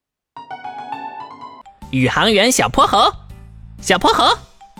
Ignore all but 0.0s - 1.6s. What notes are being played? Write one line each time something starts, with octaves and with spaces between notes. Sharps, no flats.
A#5
F#5
G#5
G#5
A5
B5
C6
B5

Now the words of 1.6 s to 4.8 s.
宇航员小泼猴，小泼猴，